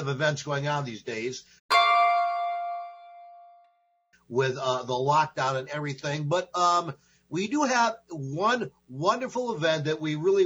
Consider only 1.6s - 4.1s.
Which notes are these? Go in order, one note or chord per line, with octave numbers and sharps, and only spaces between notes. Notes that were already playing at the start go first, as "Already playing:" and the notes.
F5 C#6 D6 F6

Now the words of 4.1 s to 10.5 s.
with uh, the lockdown and everything, but um, we do have one wonderful event that we really